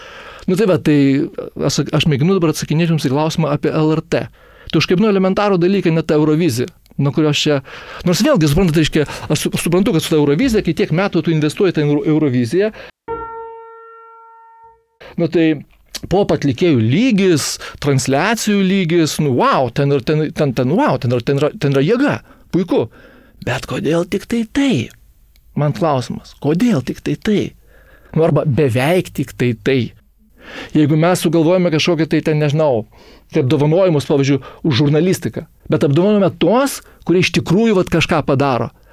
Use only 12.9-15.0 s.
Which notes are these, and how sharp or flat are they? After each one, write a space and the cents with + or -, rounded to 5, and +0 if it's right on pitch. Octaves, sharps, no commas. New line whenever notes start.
A#4 -45